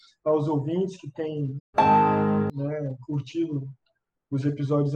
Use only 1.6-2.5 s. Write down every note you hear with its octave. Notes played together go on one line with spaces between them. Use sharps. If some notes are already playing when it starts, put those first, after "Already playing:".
G#2 D#3 G#3 C4 A5